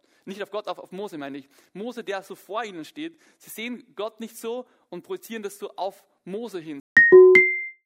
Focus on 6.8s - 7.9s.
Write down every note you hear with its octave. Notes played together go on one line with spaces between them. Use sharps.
A#6
F#4
C7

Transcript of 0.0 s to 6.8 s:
Nicht auf Gott, auf, auf Mose meine ich. Mose, der so vor ihnen steht. Sie sehen Gott nicht so und projizieren das so auf Mose hin.